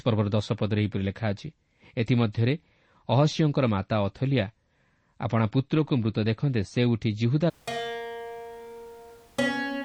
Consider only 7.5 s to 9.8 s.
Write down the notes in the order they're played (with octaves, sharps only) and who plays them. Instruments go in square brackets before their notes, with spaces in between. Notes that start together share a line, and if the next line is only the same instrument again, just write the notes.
[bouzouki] A#3
[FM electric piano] B3 [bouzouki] C#4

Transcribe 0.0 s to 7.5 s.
ପର୍ବର ଦଶ ପଦରେ ଏହିପରି ଲେଖା ଅଛି ଏଥିମଧ୍ୟରେ ଅହସ୍ୟଙ୍କର ମାତା ଅଥଲିଆ ଆପଣା ପୁତ୍ରକୁ ମୃତ ଦେଖନ୍ତେ ସେ ଉଠି ଜିହୁଦା